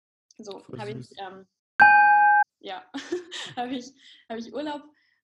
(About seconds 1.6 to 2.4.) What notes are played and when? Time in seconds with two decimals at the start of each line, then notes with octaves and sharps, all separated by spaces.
1.80 G#5 G6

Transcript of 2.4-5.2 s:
ja, habe ich, hab ich Urlaub